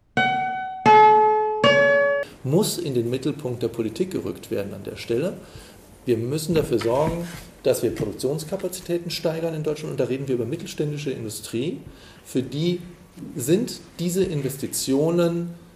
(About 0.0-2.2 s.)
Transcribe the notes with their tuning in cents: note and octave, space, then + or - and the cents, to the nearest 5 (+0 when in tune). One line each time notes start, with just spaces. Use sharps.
F#5 +30
A4 -40
C#5 +40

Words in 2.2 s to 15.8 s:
muss in den Mittelpunkt der Politik gerückt werden an der Stelle. Wir müssen dafür sorgen, dass wir Produktionskapazitäten steigern in Deutschland. Und da reden wir über mittelständische Industrie. Für die sind diese Investitionen